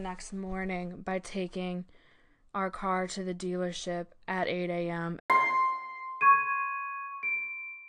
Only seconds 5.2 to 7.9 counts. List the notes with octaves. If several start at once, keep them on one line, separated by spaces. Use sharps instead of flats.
C6
C#6 G#6 D#7
D7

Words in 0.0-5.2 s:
next morning by taking our car to the dealership at 8 a.m.